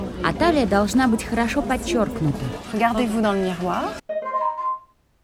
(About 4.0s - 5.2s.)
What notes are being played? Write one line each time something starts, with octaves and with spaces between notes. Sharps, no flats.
D#5
C5 C6
D#5 C6
A#5
C6